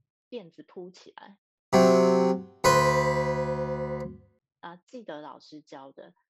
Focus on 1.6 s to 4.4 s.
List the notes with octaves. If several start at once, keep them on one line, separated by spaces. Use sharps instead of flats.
C3 F#3
D2 B4 C5